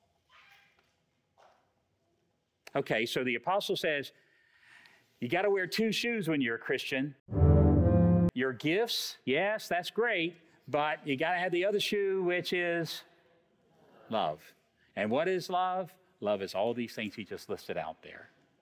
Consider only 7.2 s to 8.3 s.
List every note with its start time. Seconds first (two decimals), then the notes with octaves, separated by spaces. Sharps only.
7.32 E2 G2 D3
7.81 G#2 F3